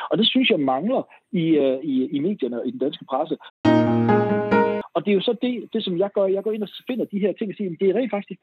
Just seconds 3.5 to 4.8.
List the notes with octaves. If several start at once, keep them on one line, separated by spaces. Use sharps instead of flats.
A#2 D#4
A#2
G#3 G#4
G#3
G#3 A#4